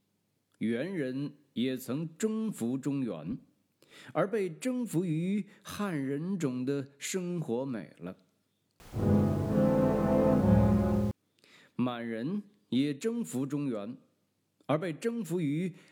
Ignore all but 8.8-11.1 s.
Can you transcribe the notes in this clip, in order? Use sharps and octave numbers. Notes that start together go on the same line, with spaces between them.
F1 G2 B2 D3 E3 G#3
F1 D3 E3 G#3 A3 C4
C#2 F#2 A2 F3 F#3 G#3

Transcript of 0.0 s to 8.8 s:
元人也曾征服中原，而被征服于汉人种的生活美了；